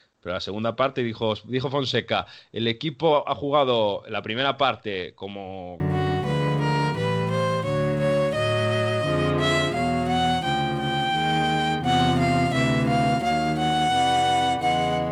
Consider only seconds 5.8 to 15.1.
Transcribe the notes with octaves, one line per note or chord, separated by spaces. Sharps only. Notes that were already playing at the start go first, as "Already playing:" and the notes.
Already playing: F#2 D3 F#3
F#4
D2 D3 F3 G#3 B4
A#4
A2 E3 G3 B4
C5
D2 D3 F#3 C#5
C#5
A2 F#3 D#5
F2 D3 F3 G#3
E5
E2 B2 F#3 F5
F#5
D2 C#3 F3 G5
G5
D#2 D#3 G#3
E2 C3 F3 F#5
F5
D2 C3 E3 E5
F5
D#2 D#3 F#3 F5
F#5
F2 C3 E3 G3
E2 C#3 E3 G#3 F#5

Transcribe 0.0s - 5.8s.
Pero la segunda parte dijo, dijo Fonseca, el equipo ha jugado la primera parte como